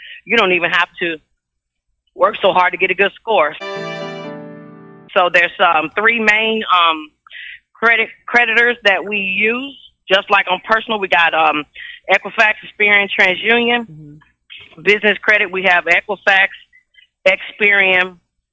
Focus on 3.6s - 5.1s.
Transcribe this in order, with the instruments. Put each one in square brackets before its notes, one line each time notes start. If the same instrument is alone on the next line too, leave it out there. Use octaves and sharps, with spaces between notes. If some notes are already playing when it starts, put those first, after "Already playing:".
Already playing: [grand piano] G3 [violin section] E4 G4 D5
[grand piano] E3 A3
G3 B3
A3 D4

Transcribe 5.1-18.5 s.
So there's um, three main um, credit creditors that we use. Just like on personal, we got um, Equifax, Experian, TransUnion. Mm-hmm business credit, we have Equifax, Experian,